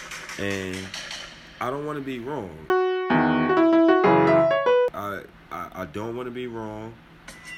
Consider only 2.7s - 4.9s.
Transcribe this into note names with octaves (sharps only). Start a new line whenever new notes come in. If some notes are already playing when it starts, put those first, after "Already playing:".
Already playing: F#4
E2 D#3
F#4
E4
E4
F#4
F#2 C#3 E3 G#4
E5
C#5
B4